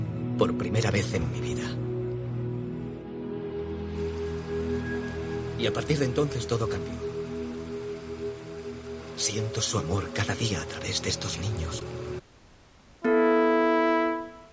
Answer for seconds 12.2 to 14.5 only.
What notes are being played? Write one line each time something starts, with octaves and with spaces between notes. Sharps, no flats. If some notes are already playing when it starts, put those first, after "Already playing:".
B3 E4 A4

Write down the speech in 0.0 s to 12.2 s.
por primera vez en mi vida. Y a partir de entonces todo cambió. Siento su amor cada día a través de estos niños.